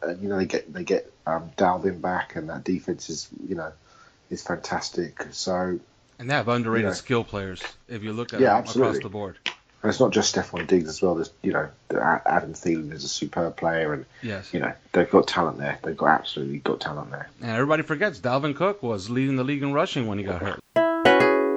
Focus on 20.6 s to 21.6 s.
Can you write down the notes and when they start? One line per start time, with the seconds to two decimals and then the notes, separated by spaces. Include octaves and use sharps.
20.76 E4
21.05 C#4 F#4 B4 F#5
21.20 G#4